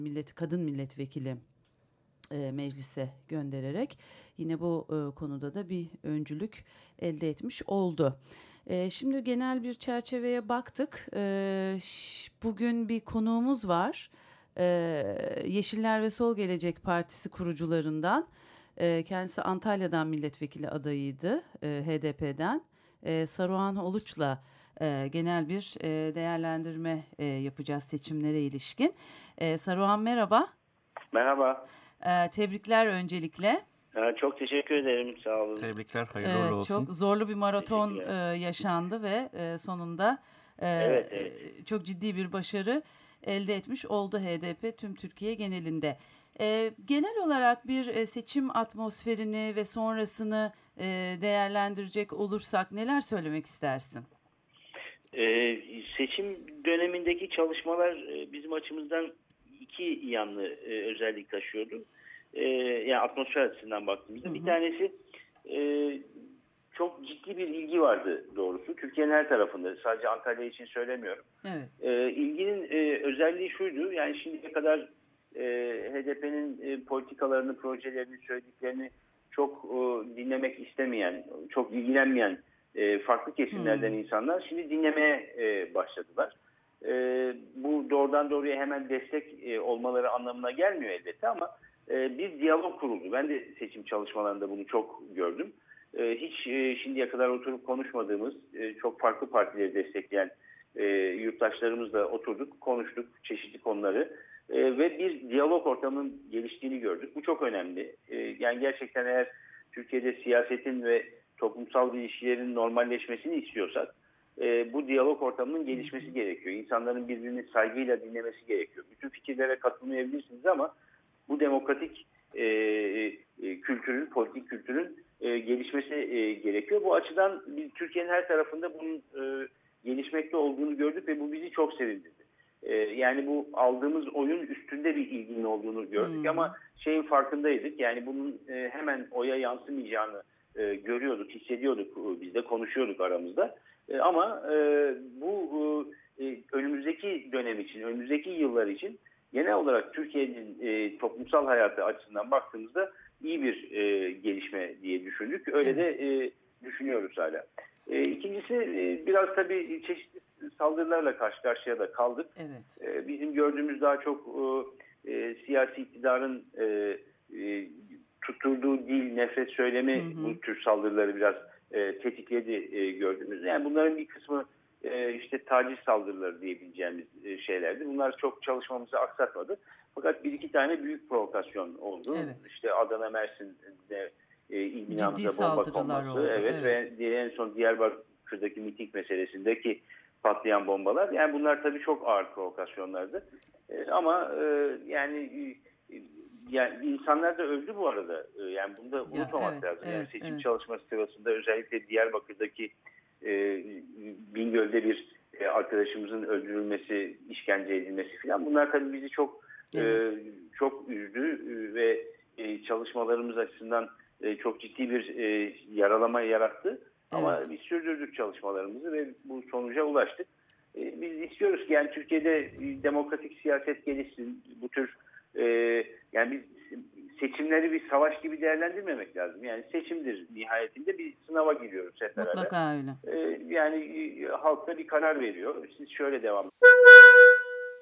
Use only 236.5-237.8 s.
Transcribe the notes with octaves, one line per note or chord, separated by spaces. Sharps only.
B4
B4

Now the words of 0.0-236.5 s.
millet kadın milletvekili e, meclise göndererek yine bu e, konuda da bir öncülük elde etmiş oldu. E, şimdi genel bir çerçeveye baktık. E, bugün bir konuğumuz var. E, Yeşiller ve Sol Gelecek Partisi kurucularından. E, kendisi Antalya'dan milletvekili adayıydı e, HDP'den. E, Saruhan Oluç'la e, genel bir e, değerlendirme e, yapacağız seçimlere ilişkin. E, Saruhan merhaba. Merhaba. E, tebrikler öncelikle. Ee, Çok teşekkür ederim. Sağ olun. Tebrikler, hayırlı E, uğurlu olsun. çok zorlu bir maraton e, yaşandı ve e, sonunda e, Evet, evet. e, çok ciddi bir başarı elde etmiş oldu HDP tüm Türkiye genelinde. E, genel olarak bir e, seçim atmosferini ve sonrasını e, değerlendirecek olursak neler söylemek istersin? Ee, seçim dönemindeki çalışmalar e, bizim açımızdan iki yanlı e, özellik taşıyordu. Ee, yani atmosfer açısından baktığımızda. Bir tanesi e, çok ciddi bir ilgi vardı doğrusu. Türkiye'nin her tarafında. Sadece Antalya için söylemiyorum. Evet. E, ilginin e, özelliği şuydu. Yani şimdiye kadar e, HDP'nin e, politikalarını, projelerini, söylediklerini çok e, dinlemek istemeyen, çok ilgilenmeyen e, farklı kesimlerden insanlar şimdi dinlemeye e, başladılar. E, bu doğrudan doğruya hemen destek e, olmaları anlamına gelmiyor elbette ama e, bir diyalog kuruldu. Ben de seçim çalışmalarında bunu çok gördüm. E, hiç e, şimdiye kadar oturup konuşmadığımız, e, çok farklı partileri destekleyen e, yurttaşlarımızla oturduk, konuştuk çeşitli konuları. e, ve bir diyalog ortamının geliştiğini gördük. Bu çok önemli. E, yani gerçekten eğer Türkiye'de siyasetin ve toplumsal ilişkilerin normalleşmesini istiyorsak e, bu diyalog ortamının gelişmesi gerekiyor. İnsanların birbirini saygıyla dinlemesi gerekiyor. Bütün fikirlere katılmayabilirsiniz ama bu demokratik e, e, kültürün, politik kültürün e, gelişmesi e, gerekiyor. Bu açıdan biz Türkiye'nin her tarafında bunun e, gelişmekte olduğunu gördük ve bu bizi çok sevindirdi. E, yani bu aldığımız oyun üstünde bir ilginin olduğunu gördük hmm. ama şeyin farkındaydık. Yani bunun e, hemen oya yansımayacağını e, görüyorduk, hissediyorduk, e, biz de konuşuyorduk aramızda. E, ama e, bu e, önümüzdeki dönem için, önümüzdeki yıllar için genel olarak Türkiye'nin e, toplumsal hayatı açısından baktığımızda iyi bir e, gelişme diye düşündük. Öyle de e, düşünüyoruz hala. E, ikincisi e, biraz tabii çeşitli saldırılarla karşı karşıya da kaldık. Evet. E, bizim gördüğümüz daha çok e, e, siyasi iktidarın e, e, tutturduğu dil, nefret söylemi hı hı. bu tür saldırıları biraz e, tetikledi e, gördüğümüz. Yani bunların bir kısmı e, işte taciz saldırıları diyebileceğimiz e, şeylerdi. Bunlar çok çalışmamızı aksatmadı. Fakat bir iki tane büyük provokasyon oldu. Evet. İşte Adana, Mersin'de e, il binamıza bomba konması. Oldu. Evet, evet. ve en son Diyarbakır'daki miting meselesindeki patlayan bombalar. Yani bunlar tabii çok ağır provokasyonlardı. E, ama e, yani e, yani insanlar da öldü bu arada. E, yani bunu da unutmamak evet, lazım. Evet, yani seçim evet. çalışması sırasında özellikle Diyarbakır'daki e, Bingöl'de bir e, arkadaşımızın öldürülmesi, işkence edilmesi falan bunlar tabii bizi çok e, evet. e, çok üzdü e, ve e, çalışmalarımız açısından e, çok ciddi bir e, yaralama yarattı. Evet. Ama biz sürdürdük çalışmalarımızı ve bu sonuca ulaştık. E, biz istiyoruz ki yani Türkiye'de demokratik siyaset gelişsin. Bu tür e, yani biz seçimleri bir savaş gibi değerlendirmemek lazım. Yani seçimdir nihayetinde bir sınava giriyoruz hep beraber. Mutlaka öyle. Ee, yani e, halk da bir karar veriyor. Siz şöyle devam